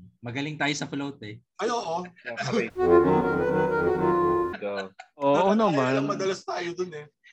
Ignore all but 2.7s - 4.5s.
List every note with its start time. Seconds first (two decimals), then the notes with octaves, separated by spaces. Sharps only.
2.78 F2 F#4
2.89 F4
3.01 D#3 F#3 C#4
3.13 B3
3.23 F2 A#4
3.39 B4
3.46 D#3 F#3
3.54 B4
3.70 F2 A#4
3.85 F#4
3.93 D#3 F#3
4.00 F4
4.16 F2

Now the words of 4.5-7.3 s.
Oo lang naman. madalas tayo doon eh.